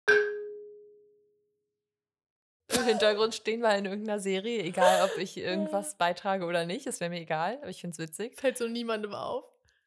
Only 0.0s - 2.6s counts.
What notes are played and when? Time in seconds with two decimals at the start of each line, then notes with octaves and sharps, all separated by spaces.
0.08 G#4 G6